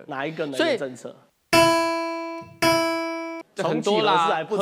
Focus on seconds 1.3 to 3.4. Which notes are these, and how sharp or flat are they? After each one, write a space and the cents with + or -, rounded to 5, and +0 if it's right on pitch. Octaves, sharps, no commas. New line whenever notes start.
E4 +10
E4 +0